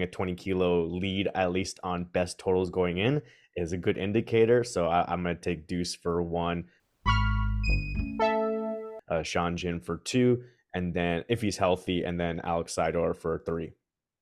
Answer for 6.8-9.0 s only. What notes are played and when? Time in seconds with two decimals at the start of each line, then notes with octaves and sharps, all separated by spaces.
7.06 G#1 B5 C#6 F6
7.63 G1 D#7
7.95 A3 C#4
8.19 A4 E5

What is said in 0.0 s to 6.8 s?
a 20 kilo lead at least on best totals going in is a good indicator. So I, I'm gonna take Deuce for one,